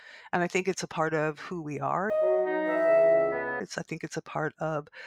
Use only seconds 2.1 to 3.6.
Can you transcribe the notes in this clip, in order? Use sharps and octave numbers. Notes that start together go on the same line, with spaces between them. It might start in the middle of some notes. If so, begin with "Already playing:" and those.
Already playing: D#5
F#3
D#4
E3 E5
C#2
C#3
B3